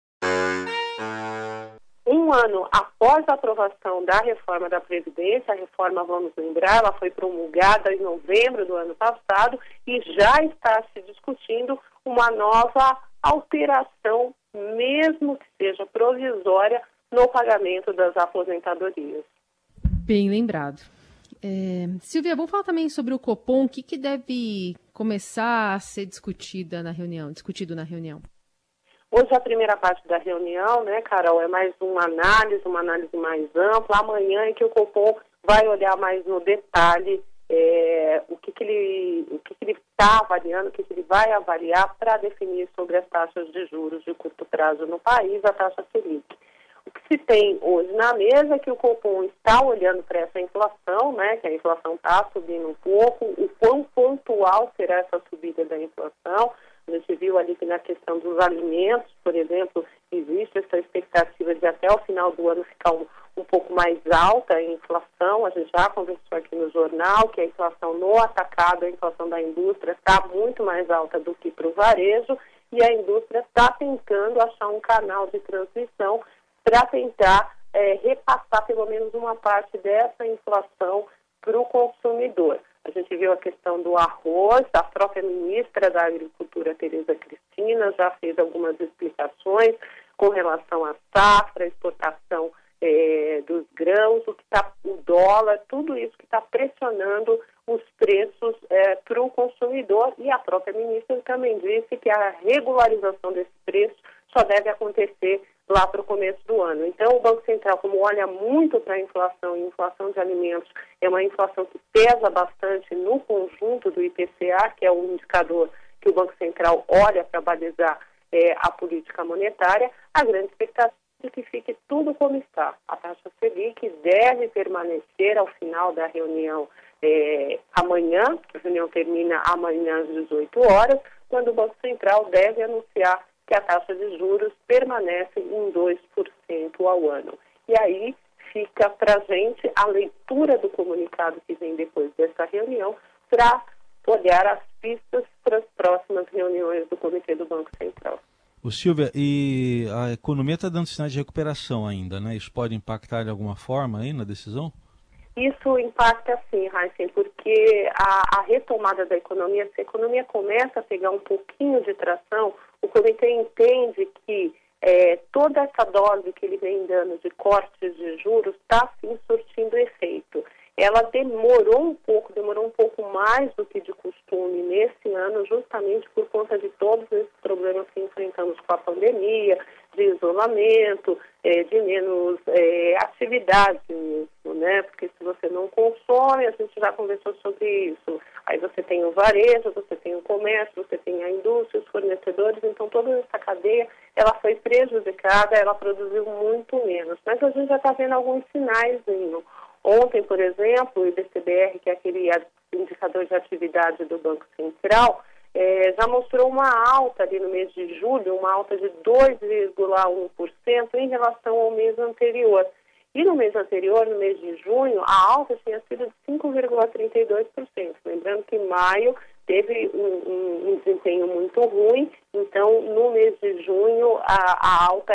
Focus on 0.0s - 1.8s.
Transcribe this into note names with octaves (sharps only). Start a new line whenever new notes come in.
F#2
A#4
A2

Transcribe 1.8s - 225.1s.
um ano após a aprovação da reforma da Previdência, a reforma, vamos lembrar, ela foi promulgada em novembro do ano passado e já está se discutindo uma nova alteração, mesmo que seja provisória, no pagamento das aposentadorias. Bem lembrado. É, Silvia, vamos falar também sobre o Copom. O que, que deve começar a ser discutida na reunião, discutido na reunião? Hoje a primeira parte da reunião, né, Carol, é mais uma análise, uma análise mais ampla. Amanhã é que o Copom vai olhar mais no detalhe é, o que, que ele o que, que ele está avaliando, o que, que ele vai avaliar para definir sobre as taxas de juros de curto prazo no país, a taxa Selic. O que se tem hoje na mesa é que o Copom está olhando para essa inflação, né, que a inflação está subindo um pouco, o quão pontual será essa subida da inflação, a gente viu ali que na questão dos alimentos, por exemplo, existe essa expectativa de até o final do ano ficar um, um pouco mais alta a inflação. A gente já conversou aqui no jornal que a inflação no atacado, a inflação da indústria está muito mais alta do que para o varejo e a indústria está tentando achar um canal de transmissão para tentar é, repassar pelo menos uma parte dessa inflação para o consumidor. A gente viu a questão do arroz, a própria ministra da Agricultura, Tereza Cristina, já fez algumas explicações com relação à safra, exportação é, dos grãos, o, que tá, o dólar, tudo isso que está pressionando os preços é, para o consumidor. E a própria ministra também disse que a regularização desse preço só deve acontecer lá para o começo do ano. Então, o Banco Central, como olha muito para a inflação, e inflação de alimentos é uma inflação que pesa bastante no conjunto do IPCA, que é o indicador que o Banco Central olha para balizar é, a política monetária, a grande expectativa é que fique tudo como está. A taxa Selic deve permanecer ao final da reunião é, amanhã, a reunião termina amanhã às 18 horas, quando o Banco Central deve anunciar que a taxa de juros permanece em 2% ao ano. E aí fica para a gente a leitura do comunicado que vem depois dessa reunião para olhar as pistas para as próximas reuniões do Comitê do Banco Central. O Silvia, e a economia está dando sinais de recuperação ainda, né? Isso pode impactar de alguma forma aí na decisão? Isso impacta sim, Heisen, porque a, a, retomada da economia, se a economia começa a pegar um pouquinho de tração, o comitê entende que é, toda essa dose que ele vem dando de cortes de juros está sim surtindo efeito. Ela demorou um pouco, demorou um pouco mais do que de costume nesse ano, justamente por conta de todos esses problemas que enfrentamos com a pandemia, de isolamento, é, de menos é, atividade mesmo, né? Porque se você não consome, a gente já conversou sobre isso. Aí você tem o varejo, você tem o comércio, você tem a indústria, fornecedores, então toda essa cadeia ela foi prejudicada, ela produziu muito menos. Mas a gente já está vendo alguns sinais ainda. Ontem, por exemplo, o IBCBR, que é aquele indicador de atividade do Banco Central, é, já mostrou uma alta ali no mês de julho, uma alta de 2,1% em relação ao mês anterior. E no mês anterior, no mês de junho, a alta tinha sido de 5,32%. Lembrando que maio teve um, um, um, desempenho muito ruim, então no mês de junho a, a, alta